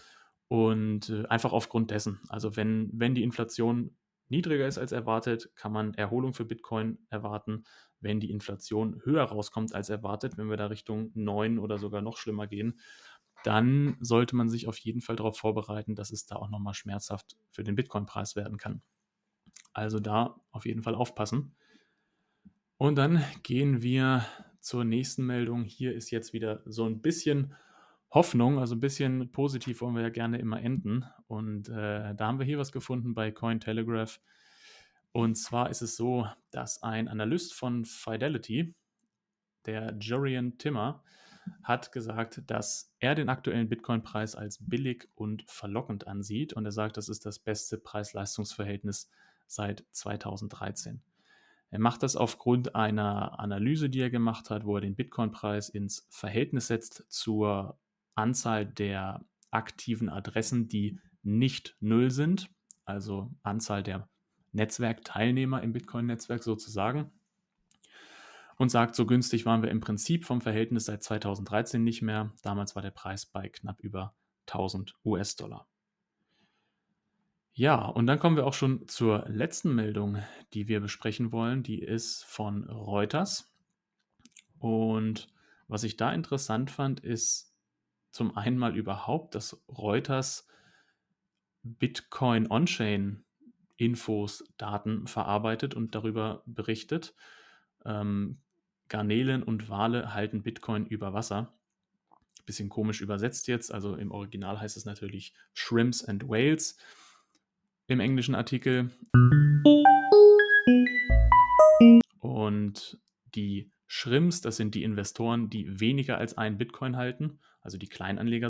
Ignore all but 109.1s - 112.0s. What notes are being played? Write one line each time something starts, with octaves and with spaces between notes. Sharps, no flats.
B2
D3
D4
G5
G#4
G#6
B3
B6
A1
B5
D#5
A#3